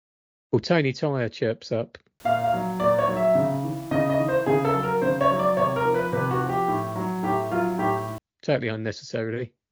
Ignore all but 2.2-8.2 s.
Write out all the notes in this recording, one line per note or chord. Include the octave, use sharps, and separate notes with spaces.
A#2 F5
F5
F#3
A#2 D5
C#5
F#3
E5
C#3
E3
C#3 D#5
D#5
E3
C5
C#3 G#4
A4
F#3
A#4
C#3 C5
C#5
F#3
D5
C3 C#5
A#4
F3
B4
C3 B4
F#4
F3
G4
A2
F#3
A2 G4
F#3 F4
A2 G4